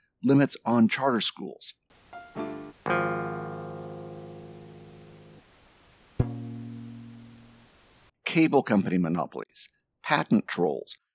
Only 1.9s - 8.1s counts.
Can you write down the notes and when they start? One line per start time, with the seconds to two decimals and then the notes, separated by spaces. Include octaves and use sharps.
2.13 F5
2.35 G2 D3 A3 F4 A5 D6
2.86 G#1 F3
6.19 A#2 A#3 C#4